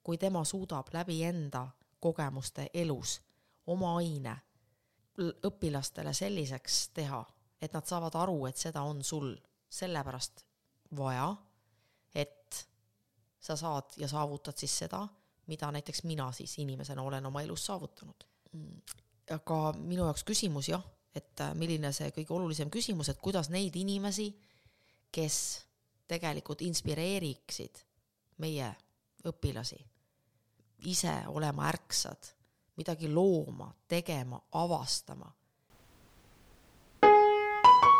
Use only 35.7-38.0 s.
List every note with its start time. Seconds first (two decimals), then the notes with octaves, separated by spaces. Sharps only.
37.03 G#4
37.64 B5
37.83 C#6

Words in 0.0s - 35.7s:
kui tema suudab läbi enda kogemuste elus oma aine õpilastele selliseks teha, et nad saavad aru, et seda on sul sellepärast vaja, et sa saad ja saavutad siis seda mida näiteks mina siis inimesena olen oma elus saavutanud. aga minu jaoks küsimus jah, et äh, milline see kõige olulisem küsimus, et kuidas neid inimesi, kes tegelikult inspireeriksid meie õpilasi ise olema ärksad, midagi looma, tegema, avastama,